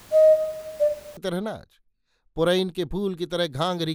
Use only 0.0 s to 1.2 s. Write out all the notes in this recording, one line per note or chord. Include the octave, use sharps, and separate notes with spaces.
D#5
D5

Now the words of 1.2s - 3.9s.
तरह नाच पुरैन के फूल की तरह घांगरी